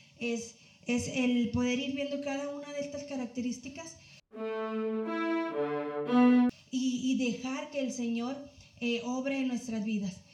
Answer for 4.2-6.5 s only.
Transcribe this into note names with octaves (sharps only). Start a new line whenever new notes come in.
A3
E4
D3
B3